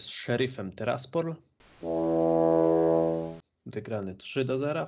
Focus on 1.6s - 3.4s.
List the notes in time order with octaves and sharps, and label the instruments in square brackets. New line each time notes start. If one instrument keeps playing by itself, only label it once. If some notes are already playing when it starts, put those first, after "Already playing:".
[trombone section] E2 E3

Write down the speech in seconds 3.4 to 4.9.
wygrany 3 do 0